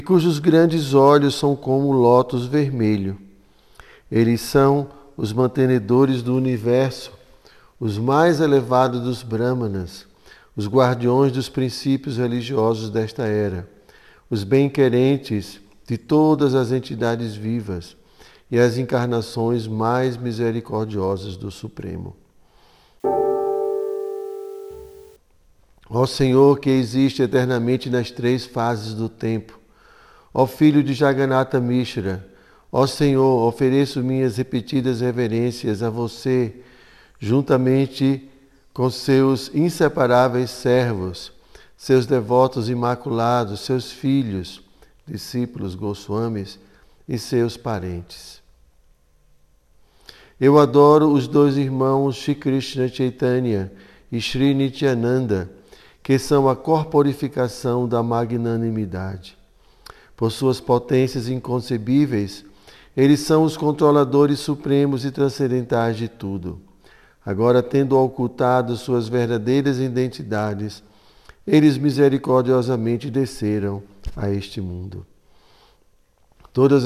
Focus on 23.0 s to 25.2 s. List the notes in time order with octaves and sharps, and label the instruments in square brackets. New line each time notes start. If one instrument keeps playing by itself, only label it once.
[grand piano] G4 A4 D5 G5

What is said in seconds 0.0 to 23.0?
cujos grandes olhos são como lótus vermelho. Eles são os mantenedores do universo, os mais elevados dos Brahmanas, os guardiões dos princípios religiosos desta era, os bem-querentes de todas as entidades vivas e as encarnações mais misericordiosas do Supremo.